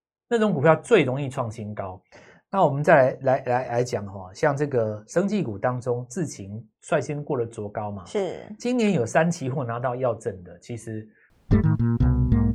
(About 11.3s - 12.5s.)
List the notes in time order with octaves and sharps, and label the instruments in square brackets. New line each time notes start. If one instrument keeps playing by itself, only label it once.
[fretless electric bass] D#1 G2 G3 A3
A2 D#3
A#2
C2 B2
B1 G#2 A#3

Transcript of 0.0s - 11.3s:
那种股票最容易创新高。那我们再来来来来讲哈，像这个生技股当中，智勤率先过了卓高嘛，是今年有三期货拿到药证的，其实